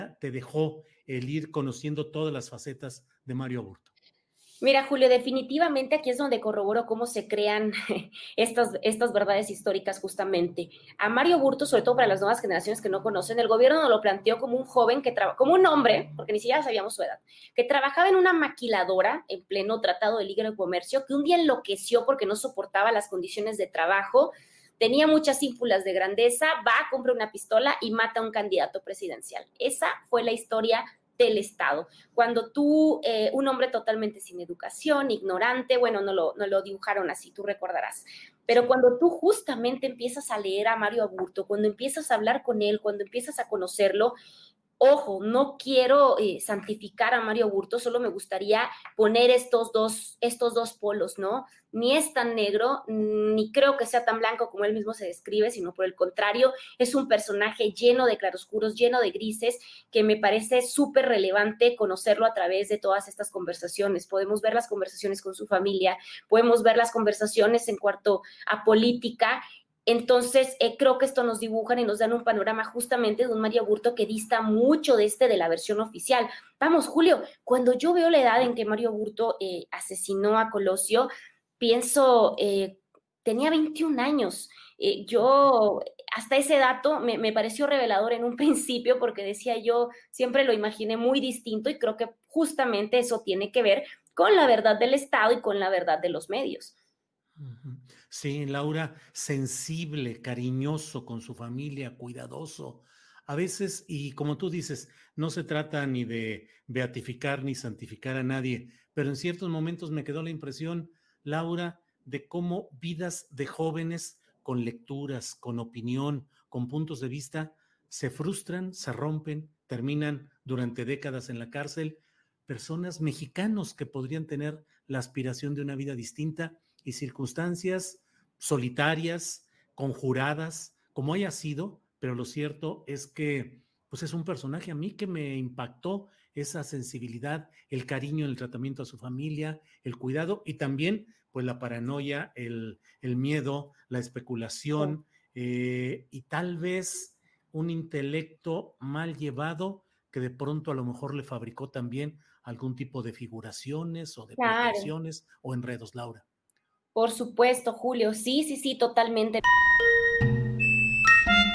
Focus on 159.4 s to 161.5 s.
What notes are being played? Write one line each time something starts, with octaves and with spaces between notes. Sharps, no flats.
B5 A#6
A#4
B2 A3
E7
E6 A#6
G3 G#3 F5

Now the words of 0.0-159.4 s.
te dejó el ir conociendo todas las facetas de Mario Aburto? Mira, Julio, definitivamente aquí es donde corroboro cómo se crean estas, estas verdades históricas justamente. A Mario Burto, sobre todo para las nuevas generaciones que no conocen, el gobierno nos lo planteó como un joven que trabaja, como un hombre, porque ni siquiera sabíamos su edad, que trabajaba en una maquiladora en pleno tratado de libre comercio, que un día enloqueció porque no soportaba las condiciones de trabajo, tenía muchas ínfulas de grandeza, va, compra una pistola y mata a un candidato presidencial. Esa fue la historia del Estado. Cuando tú, eh, un hombre totalmente sin educación, ignorante, bueno, no lo, no lo dibujaron así, tú recordarás, pero cuando tú justamente empiezas a leer a Mario Aburto, cuando empiezas a hablar con él, cuando empiezas a conocerlo, Ojo, no quiero eh, santificar a Mario Burto, solo me gustaría poner estos dos, estos dos polos, ¿no? Ni es tan negro, ni creo que sea tan blanco como él mismo se describe, sino por el contrario, es un personaje lleno de claroscuros, lleno de grises, que me parece súper relevante conocerlo a través de todas estas conversaciones. Podemos ver las conversaciones con su familia, podemos ver las conversaciones en cuarto a política entonces, eh, creo que esto nos dibujan y nos dan un panorama justamente de un Mario Burto que dista mucho de este de la versión oficial. Vamos, Julio, cuando yo veo la edad en que Mario Burto eh, asesinó a Colosio, pienso, eh, tenía 21 años. yo, hasta ese dato me, me pareció revelador en un principio porque decía yo, siempre lo imaginé muy distinto y creo que justamente eso tiene que ver con la verdad del Estado y con la verdad de los medios. Sí, Laura, sensible, cariñoso con su familia, cuidadoso. A veces, y como tú dices, no se trata ni de beatificar ni santificar a nadie, pero en ciertos momentos me quedó la impresión, Laura, de cómo vidas de jóvenes con lecturas, con opinión, con puntos de vista, se frustran, se rompen, terminan durante décadas en la cárcel, personas mexicanos que podrían tener la aspiración de una vida distinta y circunstancias solitarias, conjuradas, como haya sido, pero lo cierto es que pues es un personaje a mí que me impactó esa sensibilidad, el cariño en el tratamiento a su familia, el cuidado y también pues la paranoia, el, miedo, la especulación eh, y tal vez un intelecto mal llevado que de pronto a lo mejor le fabricó también algún tipo de figuraciones o de claro. o enredos, Laura. Por supuesto, Julio. Sí, sí, sí, totalmente.